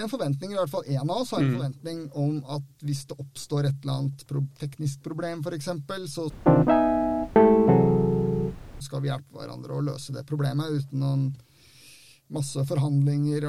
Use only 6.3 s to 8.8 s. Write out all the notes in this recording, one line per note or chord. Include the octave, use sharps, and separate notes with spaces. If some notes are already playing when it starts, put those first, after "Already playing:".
C3 D#3 E3 C4 D4 F4
B3 D#4 E5 G#5
G#3 A3 E4 G4 A4
C3 E3 F#3 F#4 G#4 A4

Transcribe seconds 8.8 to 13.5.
skal vi hjelpe hverandre å løse det problemet uten noen masse forhandlinger